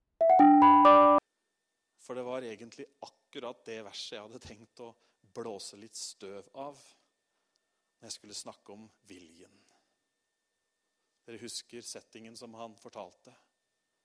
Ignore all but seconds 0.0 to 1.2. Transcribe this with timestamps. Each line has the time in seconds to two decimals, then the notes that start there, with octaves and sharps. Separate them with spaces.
0.21 E5
0.30 F#5
0.39 D4 G5
0.62 B5
0.85 D5 D6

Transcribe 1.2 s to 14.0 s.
For det var egentlig akkurat det verset jeg hadde tenkt å blåse litt støv av når jeg skulle snakke om viljen. Dere husker settingen som han fortalte.